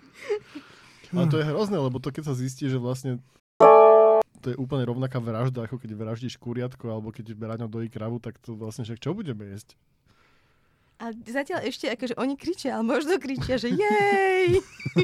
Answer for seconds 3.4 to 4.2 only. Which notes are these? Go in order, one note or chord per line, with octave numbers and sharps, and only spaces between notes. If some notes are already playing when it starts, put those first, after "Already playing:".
A3 D5 G#5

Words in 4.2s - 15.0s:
to je úplne rovnaká vražda, ako keď vraždíš kuriatko, alebo keď beráňo dojí kravu, tak to vlastne, že čo budeme jesť? A zatiaľ ešte akože oni kričia, ale možno kričia, že jej,